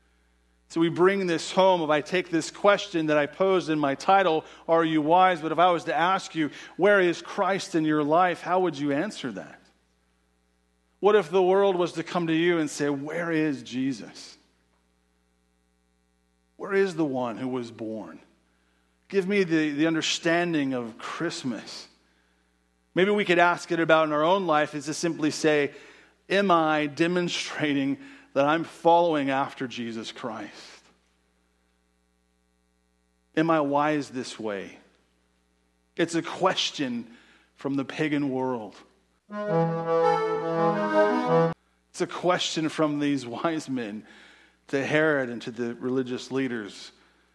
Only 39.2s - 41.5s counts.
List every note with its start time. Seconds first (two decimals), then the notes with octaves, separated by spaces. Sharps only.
39.31 G#3
39.49 E3
39.67 E3
39.84 E3
40.03 A4
40.20 E3
40.39 E3
40.57 G#3
40.74 D#4
40.93 G#3
41.10 B3
41.27 E3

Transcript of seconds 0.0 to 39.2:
So we bring this home. If I take this question that I posed in my title, Are You Wise? But if I was to ask you, Where is Christ in your life? How would you answer that? What if the world was to come to you and say, Where is Jesus? Where is the one who was born? Give me the, the understanding of Christmas. Maybe we could ask it about in our own life is to simply say, Am I demonstrating that I'm following after Jesus Christ? Am I wise this way? It's a question from the pagan world.